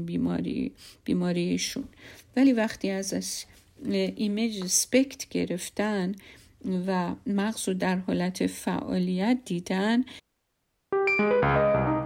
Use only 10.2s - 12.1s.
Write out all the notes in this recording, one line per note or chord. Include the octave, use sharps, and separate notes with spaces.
G4
D7
G#3
B4
C#2
D#5
C2
D#4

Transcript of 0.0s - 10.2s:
بیماری بیماریشون. ولی وقتی ازش ایمیج سپکت گرفتن و مغز رو در حالت فعالیت دیدن